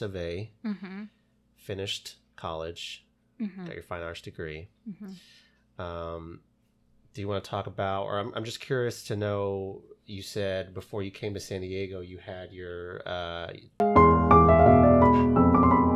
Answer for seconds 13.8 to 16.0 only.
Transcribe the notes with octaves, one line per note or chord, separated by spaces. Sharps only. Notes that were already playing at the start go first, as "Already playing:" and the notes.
Already playing: G#3 F5
E2 C6
E2 D6
E5
F5
B2 E5
D5
G#3 B5
F2 E6
D6
C6
B5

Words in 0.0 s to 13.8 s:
of A. Mm-hmm. Finished college. Got your fine arts degree. Mm-hmm. Um, do you want to talk about, or I'm, I'm just curious to know? You said before you came to San Diego, you had your uh,